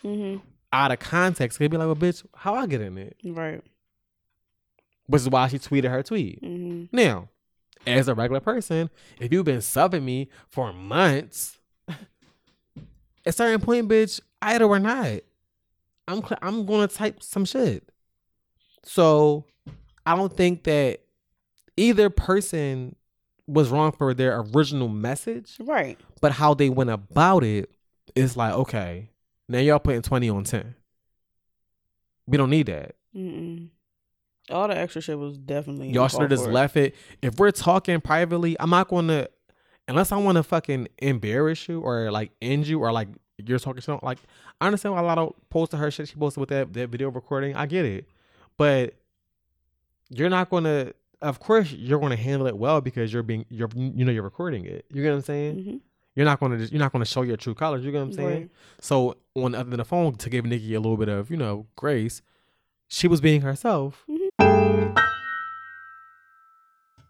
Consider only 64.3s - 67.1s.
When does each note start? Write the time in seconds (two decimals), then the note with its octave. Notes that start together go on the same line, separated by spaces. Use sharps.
64.39 G2 A3 G#4 G5 E7
64.96 E6 F#6 G6 A#6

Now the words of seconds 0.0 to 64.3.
Mm-hmm. Out of context, they'd be like, well, bitch, how I get in it? Right. Which is why she tweeted her tweet. Mm-hmm. Now, as a regular person, if you've been subbing me for months, at a certain point, bitch, either or not, I'm cl- I'm gonna type some shit. So I don't think that either person was wrong for their original message, Right. but how they went about it is like, okay, now y'all putting twenty on ten. We don't need that. Mm-mm. All the extra shit was definitely Y'all should have just left it. If we're talking privately, I'm not going to, unless I want to fucking embarrass you or like end you or like you're talking shit. Like I understand why a lot of posted her shit she posted with that that video recording. I get it, but you're not going to. Of course, you're going to handle it well because you're being you're you know you're recording it. You get what I'm saying? Mhm. You're not going to just you're not going to show your true colors. You get what I'm saying? Right. So on other than the phone to give Nicki a little bit of you know grace, she was being herself.